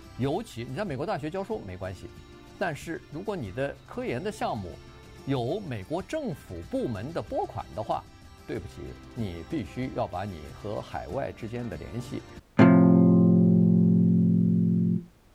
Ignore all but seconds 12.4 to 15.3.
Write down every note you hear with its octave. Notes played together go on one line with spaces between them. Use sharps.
A2 C3 F3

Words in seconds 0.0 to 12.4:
尤其你在美国大学教书没关系，但是如果你的科研的项目有美国政府部门的拨款的话。对不起，你必须要把你和海外之间的联系，